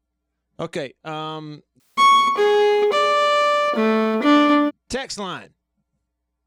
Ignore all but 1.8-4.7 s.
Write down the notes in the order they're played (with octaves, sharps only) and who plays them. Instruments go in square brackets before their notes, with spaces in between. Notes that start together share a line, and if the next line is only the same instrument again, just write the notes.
[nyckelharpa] C#6
G#4
D5
A3
D4